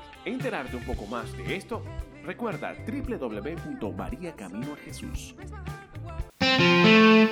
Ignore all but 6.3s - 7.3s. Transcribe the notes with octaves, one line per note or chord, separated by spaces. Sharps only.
C4
F3
A3